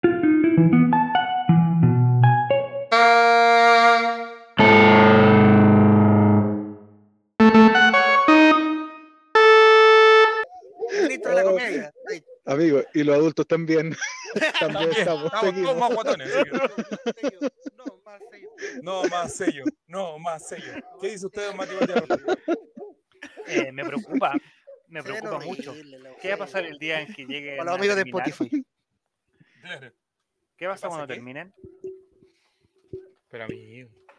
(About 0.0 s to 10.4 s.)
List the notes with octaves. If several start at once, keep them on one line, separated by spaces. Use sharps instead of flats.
F4
D#4
E4
E3
B3
A5
F#5
E3
B2
G#5
C#5
A#3
G#2 A4
A3
A3
F#5
C#5
D#4
A4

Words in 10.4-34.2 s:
Ministro de la comedia. Amigo, y los adultos también. también También, estamos, estamos todos más guatones. No, más serio. No más sello, no más sello. ¿Qué dice usted, Matimati? Eh, me preocupa, me Se preocupa mucho. ¿Qué va a pasar el día en que llegue Para los amigos de Spotify. ¿Qué pasa pasa cuando qué? terminen? Pero amigo,